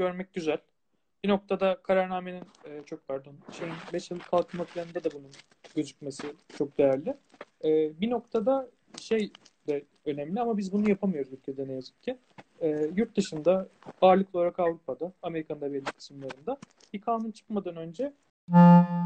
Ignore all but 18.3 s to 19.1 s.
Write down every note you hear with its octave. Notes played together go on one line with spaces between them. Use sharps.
F3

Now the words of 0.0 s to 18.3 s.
görmek güzel. Bir noktada kararnamenin e, çok pardon şeyin 5 yıllık kalkınma planında da bunun gözükmesi çok değerli. E, bir noktada şey de önemli ama biz bunu yapamıyoruz ülkede ne yazık ki. E, yurt dışında ağırlıklı olarak Avrupa'da, Amerika'nın da belli kısımlarında bir kanun çıkmadan önce